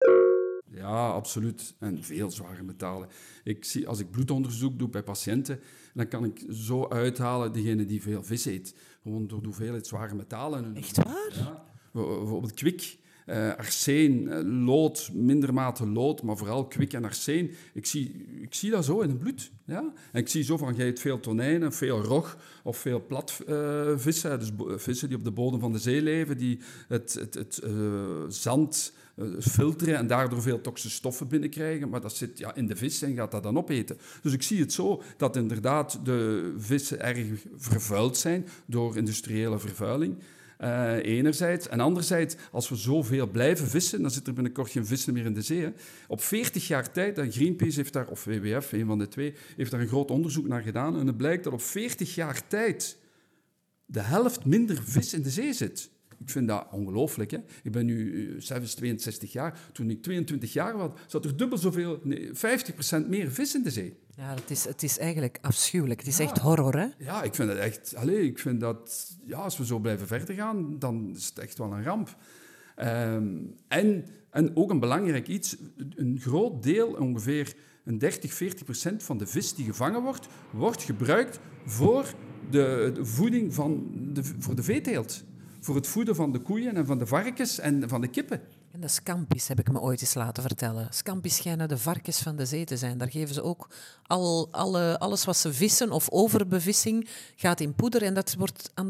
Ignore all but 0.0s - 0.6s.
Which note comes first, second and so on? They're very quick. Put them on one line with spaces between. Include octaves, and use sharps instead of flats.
C5 A#4 F#4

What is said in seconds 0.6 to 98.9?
Ja, absoluut. En veel zware metalen. Ik zie, als ik bloedonderzoek doe bij patiënten, dan kan ik zo uithalen degene die veel vis eet. Gewoon door de hoeveelheid zware metalen. Echt waar? Ja. Bijvoorbeeld kwik uh, arsen, uh, lood, minder mate lood, maar vooral kwik en arsen. Ik zie, ik zie dat zo in het bloed. Ja? En ik zie zo van, veel tonijnen, veel rog of veel platvissen, uh, dus vissen die op de bodem van de zee leven, die het, het, het zand filteren en daardoor veel toxische stoffen binnenkrijgen. Maar dat zit ja, in de vis en gaat dat dan opeten. Dus ik zie het zo dat inderdaad de vissen erg vervuild zijn door industriële vervuiling. Uh, enerzijds. En anderzijds, als we zoveel blijven vissen, dan zit er binnenkort geen vissen meer in de zee. Op 40 jaar tijd, en Greenpeace heeft daar, of WWF, een van de twee, heeft daar een groot onderzoek naar gedaan. En het blijkt dat op 40 jaar tijd de helft minder vis in de zee zit. Ik vind dat ongelooflijk. Hè? Ik ben nu zelfs 62 jaar. Toen ik 22 jaar was, zat er dubbel zoveel, nee, 50% meer vis in de zee. Ja, het is, het is eigenlijk afschuwelijk. Het is echt horror, hè? Ja, ik vind het echt... Allez, ik vind dat... Ja, als we zo blijven verder gaan, dan is het echt wel een ramp. Um, en, en ook een belangrijk iets, een groot deel, ongeveer een 30, 40 procent van de vis die gevangen wordt, wordt gebruikt voor de, de voeding van de, voor de veeteelt voor het voeden van de koeien en van de varkens en van de kippen. En de scampi's heb ik me ooit eens laten vertellen. Scampi's schijnen de varkens van de zee te zijn. Daar geven ze ook al, alle, alles wat ze vissen of overbevissing gaat in poeder en dat wordt aan